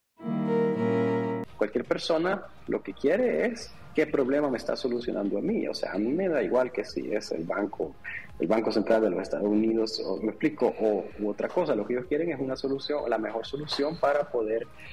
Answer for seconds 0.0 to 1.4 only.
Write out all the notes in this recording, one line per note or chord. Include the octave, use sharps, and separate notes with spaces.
D#3 G3 A#3 E4
A#4
A#2 G3 A#3 C#4 E4 A#4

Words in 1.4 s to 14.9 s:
cualquier persona lo que quiere es qué problema me está solucionando a mí. O sea, a mí me da igual que si es el banco, el Banco Central de los Estados Unidos, o me explico, o u otra cosa. Lo que ellos quieren es una solución, la mejor solución para poder,